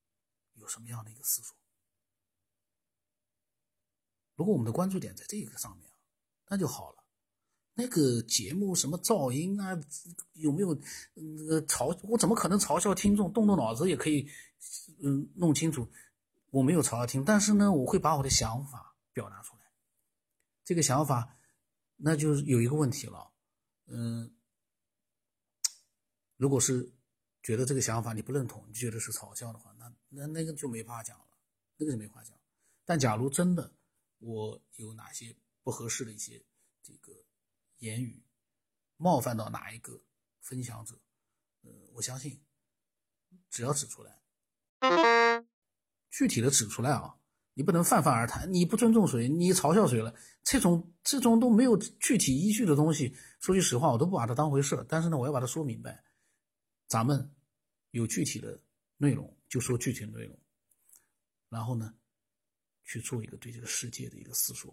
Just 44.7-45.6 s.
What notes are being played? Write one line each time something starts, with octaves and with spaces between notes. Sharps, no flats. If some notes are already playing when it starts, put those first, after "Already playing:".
C4
F3
E4
A#3